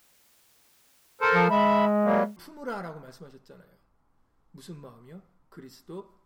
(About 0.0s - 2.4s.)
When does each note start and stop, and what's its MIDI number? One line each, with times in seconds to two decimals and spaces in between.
1.21 1.48 69
1.21 1.48 70
1.21 1.48 72
1.34 1.46 53
1.50 2.30 56
1.50 1.85 76
1.50 1.85 83
2.04 2.23 54
2.04 2.23 55
2.04 2.23 58